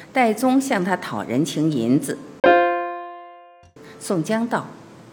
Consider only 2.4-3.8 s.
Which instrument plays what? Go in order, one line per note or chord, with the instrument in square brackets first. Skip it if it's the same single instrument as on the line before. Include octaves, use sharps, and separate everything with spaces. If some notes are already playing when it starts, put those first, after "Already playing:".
[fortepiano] F4 C5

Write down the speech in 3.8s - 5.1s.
宋江道